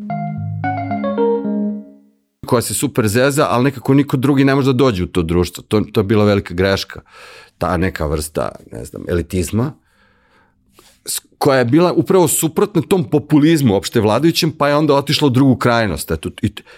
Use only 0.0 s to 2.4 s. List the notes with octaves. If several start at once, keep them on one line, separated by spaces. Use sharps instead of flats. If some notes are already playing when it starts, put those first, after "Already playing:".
Already playing: G#3
D#3 F5
G#2
C#4 F#5
F5
G#3 F5
C#5
C#4 A#4
G#3